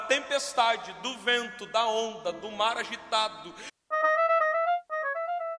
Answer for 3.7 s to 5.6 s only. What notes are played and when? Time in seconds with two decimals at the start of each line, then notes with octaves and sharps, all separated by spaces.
3.92 D#5
4.03 D#5
4.17 E5
4.29 E5
4.41 D#5
4.54 E5
4.66 F5
4.91 D#5
5.04 C#5
5.15 E5
5.28 F5
5.40 E5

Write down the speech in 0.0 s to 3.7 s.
tempestade, do vento, da onda, do mar agitado,